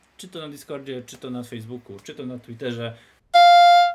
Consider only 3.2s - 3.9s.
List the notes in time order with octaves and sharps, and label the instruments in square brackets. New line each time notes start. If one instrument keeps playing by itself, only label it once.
[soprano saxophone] F5